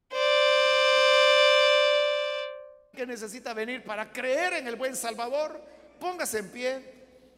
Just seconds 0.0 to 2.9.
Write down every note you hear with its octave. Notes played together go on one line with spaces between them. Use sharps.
C5 D5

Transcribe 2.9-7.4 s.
que necesita venir para creer en el buen Salvador, póngase en pie.